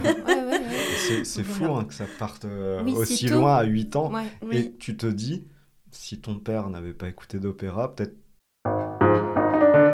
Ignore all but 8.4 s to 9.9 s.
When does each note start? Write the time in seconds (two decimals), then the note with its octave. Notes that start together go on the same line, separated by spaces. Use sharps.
8.65 G#1
9.01 G#2 F3
9.36 G#1 D#4
9.54 D#4
9.61 D4
9.74 D3